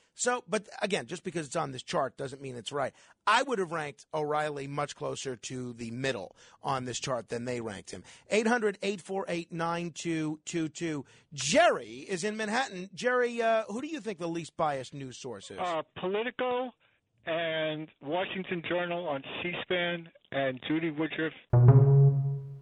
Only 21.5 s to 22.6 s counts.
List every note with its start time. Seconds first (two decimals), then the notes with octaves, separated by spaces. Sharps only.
21.53 B2
21.68 C#3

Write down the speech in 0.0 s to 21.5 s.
So, but again, just because it's on this chart doesn't mean it's right. I would have ranked O'Reilly much closer to the middle on this chart than they ranked him. 800 848 9222. Jerry is in Manhattan. Jerry, uh, who do you think the least biased news source is? Uh, Politico and Washington Journal on C-SPAN and Judy Woodruff